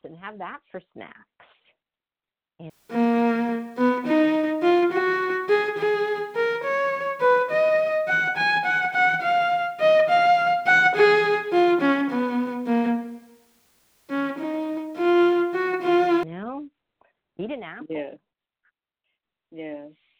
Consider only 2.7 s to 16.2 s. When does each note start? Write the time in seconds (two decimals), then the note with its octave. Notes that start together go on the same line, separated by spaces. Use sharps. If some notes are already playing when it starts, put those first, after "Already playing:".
2.91 A#3
3.77 B3
4.06 D#4
4.63 F4
4.92 F#4
5.49 G#4
5.78 G#4
6.35 A#4
6.64 C#5
7.21 B4
7.50 D#5
8.08 F#5
8.37 G#5
8.65 F#5
8.94 F#5
9.22 F5
9.80 D#5
10.09 F5
10.66 F#5
10.95 G#4
11.52 F4
11.80 C#4
12.10 B3
12.66 A#3
14.10 C#4
14.38 D#4
14.97 F4
15.54 F#4
15.82 F4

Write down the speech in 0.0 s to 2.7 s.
and have that for snacks you